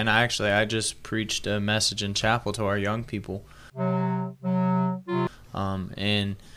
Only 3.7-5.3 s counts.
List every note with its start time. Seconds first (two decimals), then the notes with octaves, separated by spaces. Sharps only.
3.74 C3 F#3
4.40 C3 F#3
5.07 C3 F#3 F4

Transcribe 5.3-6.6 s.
um, and